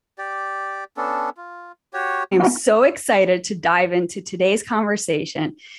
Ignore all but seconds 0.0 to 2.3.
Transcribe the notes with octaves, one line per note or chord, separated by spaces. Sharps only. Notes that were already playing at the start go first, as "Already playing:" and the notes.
G4 D5
B3 C#4 D4 A4
F4
F#4 G4 C#5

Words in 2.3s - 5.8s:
am so excited to dive into today's conversation